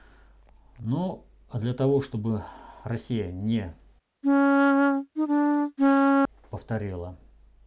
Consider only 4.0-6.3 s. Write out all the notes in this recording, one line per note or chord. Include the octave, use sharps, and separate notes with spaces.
C#4
D#4
D4
C#4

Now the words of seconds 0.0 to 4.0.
Ну, а для того, чтобы Россия не